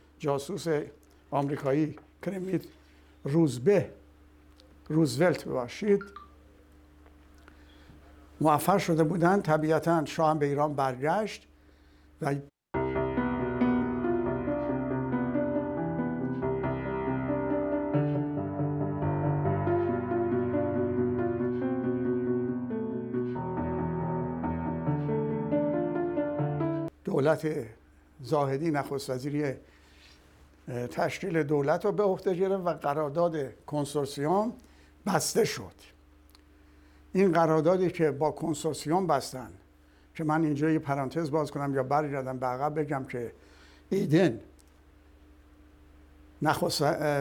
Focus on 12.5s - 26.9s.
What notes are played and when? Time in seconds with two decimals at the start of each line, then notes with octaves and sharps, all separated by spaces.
12.74 C2
12.95 C2
13.17 B3
13.39 B2
13.61 B3
13.82 B3
14.04 F4
14.26 C2
14.47 D4
14.69 C3
14.90 C3
15.12 B3
15.34 D4
15.55 D4
15.77 E3
15.98 B3
16.21 C3
16.42 C2
16.63 C2
16.85 G3
17.07 C3
17.28 D4
17.50 D4
17.72 D4
17.94 D3
18.15 D3
18.37 G2
18.59 D3
18.81 G2
19.02 G1
19.24 D3
19.45 G2
19.67 F4
19.89 B2
20.11 F4
20.32 B2
20.53 D4
20.75 B2
20.97 B2
21.18 F4
21.40 B2
21.61 C4
21.84 B2
22.05 B2
22.27 B2
22.48 B2
22.70 A3
22.92 B2
23.14 B2
23.35 E1
23.57 E2
23.78 E2
24.00 E1
24.22 E1
24.43 E2
24.66 E2
24.87 D3
25.09 A3
25.30 A3
25.52 D4
25.73 F4
25.95 F4
26.17 D4
26.39 D3
26.60 E4